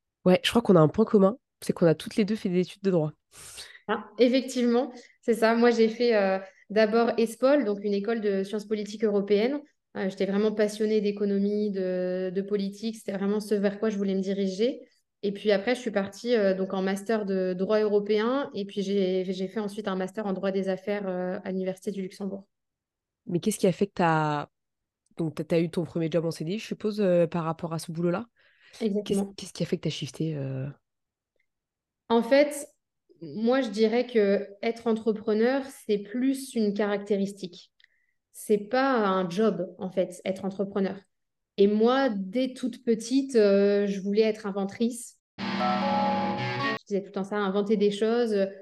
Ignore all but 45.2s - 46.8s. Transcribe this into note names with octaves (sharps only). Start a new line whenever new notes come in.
G2 A#2
D#5 F#5 E6
C#5 G#5
B2
A3 C#4 C#6 A#6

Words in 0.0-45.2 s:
Ouais, je crois qu'on a un point commun, c'est qu'on a toutes les deux fait des études de droit. Ah, effectivement, c'est ça. Moi, j'ai fait d'abord ESPOL, donc une école de sciences politiques européennes. Euh, j'étais vraiment passionnée d'économie, de, politique. C'était vraiment ce vers quoi je voulais me diriger. Et puis après, je suis partie euh, donc en master de droit européen. Et puis j'ai fait ensuite un master en droit des affaires euh, à l'Université du Luxembourg. Mais qu'est-ce qui a fait que tu as... Donc, tu as eu ton premier job en CDI, je suppose, par rapport à ce boulot-là? Exactement. Qu'est-ce qui a fait que tu as shifté En fait, moi, je dirais que être entrepreneur, c'est plus une caractéristique c'est pas un job, en fait, être entrepreneur. Et moi, dès toute petite, euh, je voulais être inventrice.